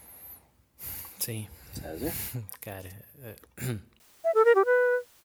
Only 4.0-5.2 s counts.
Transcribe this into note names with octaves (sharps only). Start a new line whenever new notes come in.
E5
A4
A#4
G4
B4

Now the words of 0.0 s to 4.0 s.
Sim. Cara, é,